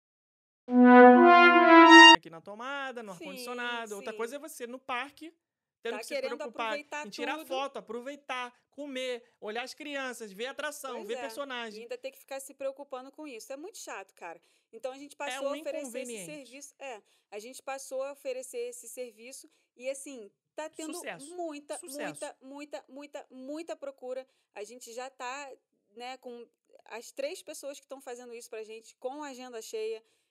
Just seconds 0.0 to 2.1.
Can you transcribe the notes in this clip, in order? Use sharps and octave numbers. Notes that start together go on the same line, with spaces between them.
B3
F4
E4
A#5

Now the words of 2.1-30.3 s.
aqui na tomada, no ar-condicionado. Outra coisa é você no parque, tendo Tá que se preocupar em tirar tudo. foto, aproveitar, comer, olhar as crianças, ver atração, Pois ver é, personagem. E ainda ter que ficar se preocupando com isso. É muito chato, cara. Então a gente É passou um a oferecer esse serviço. É, a gente passou a oferecer esse serviço e assim, tá tendo Sucesso. muita, Sucesso. muita, muita, muita, muita procura. A gente já tá, né, com as três pessoas que estão fazendo isso pra gente com a agenda cheia.